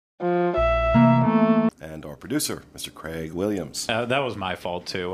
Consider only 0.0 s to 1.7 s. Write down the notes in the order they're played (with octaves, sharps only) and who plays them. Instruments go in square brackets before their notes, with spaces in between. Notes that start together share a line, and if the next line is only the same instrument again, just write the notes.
[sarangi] F3
[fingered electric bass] A#1 [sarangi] E5
[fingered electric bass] C3 A3 [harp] E3 A#3
[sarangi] A3 [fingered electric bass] B3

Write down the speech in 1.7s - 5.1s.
and our producer Mr. Craig Williams. Uh, that was my fault too.